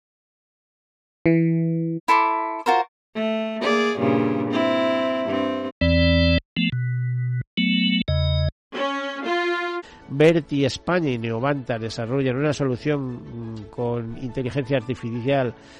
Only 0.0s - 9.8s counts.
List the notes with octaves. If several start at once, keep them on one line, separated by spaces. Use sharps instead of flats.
E3
E4 A4 C6 D6
F4 F#4 A#4 C5
A3
A#3 G#4 D5
G2 A#2 C#3
C4 E4
G2 C4
E2 E3 C4 D5
F3 A3 B3
B2
F#3 A3 B3
E2 C#3 D#5
C#4
F4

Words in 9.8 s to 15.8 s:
Berti España y Neovanta desarrollan una solución mm, con inteligencia artificial